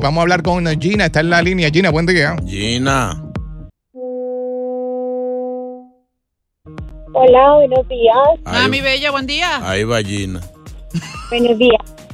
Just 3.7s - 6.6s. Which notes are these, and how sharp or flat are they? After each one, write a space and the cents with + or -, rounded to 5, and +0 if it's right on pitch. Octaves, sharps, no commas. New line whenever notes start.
B3 +30